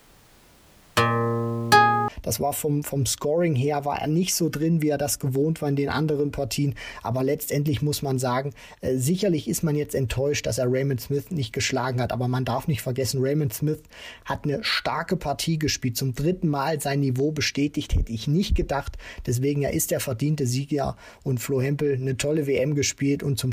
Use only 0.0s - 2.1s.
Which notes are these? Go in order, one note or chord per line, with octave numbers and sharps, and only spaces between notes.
A#2
G#4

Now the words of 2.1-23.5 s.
Das war vom, vom Scoring her, war er nicht so drin, wie er das gewohnt war in den anderen Partien. Aber letztendlich muss man sagen, äh, sicherlich ist man jetzt enttäuscht, dass er Raymond Smith nicht geschlagen hat. Aber man darf nicht vergessen, Raymond Smith hat eine starke Partie gespielt. Zum dritten Mal sein Niveau bestätigt, hätte ich nicht gedacht. Deswegen, er ist der verdiente Sieger und Flo Hempel eine tolle WM gespielt und zum